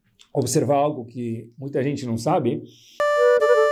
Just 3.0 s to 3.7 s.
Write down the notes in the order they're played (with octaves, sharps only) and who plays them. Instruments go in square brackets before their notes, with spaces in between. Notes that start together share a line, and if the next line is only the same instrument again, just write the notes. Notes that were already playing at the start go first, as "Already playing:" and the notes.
Already playing: [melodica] D5
[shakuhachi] B4
[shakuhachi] A4 [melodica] D5
[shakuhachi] B4
A4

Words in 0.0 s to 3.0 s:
observar algo que muita gente não sabe,